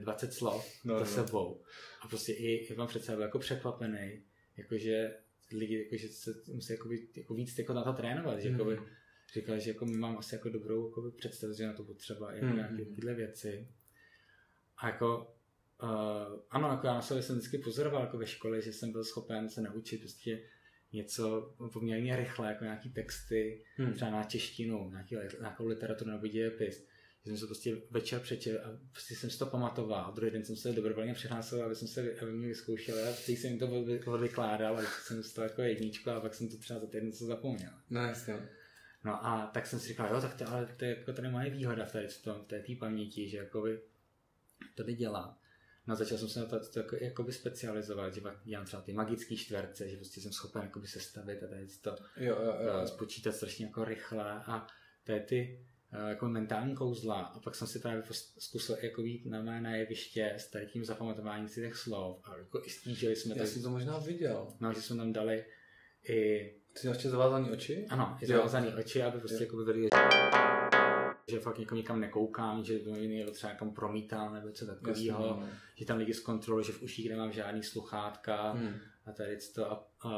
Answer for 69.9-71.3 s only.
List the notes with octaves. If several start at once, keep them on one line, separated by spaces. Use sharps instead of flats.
C2 B2 G#3 C#4
G5
C2 B2 G#3 C#4
C2 B2 G#3 C#4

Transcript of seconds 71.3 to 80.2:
že fakt jako někam nekoukám, že to někdo třeba někam promítal nebo něco takového, no. že tam lidi zkontrolují, že v uších nemám žádný sluchátka hmm. a tady to a, a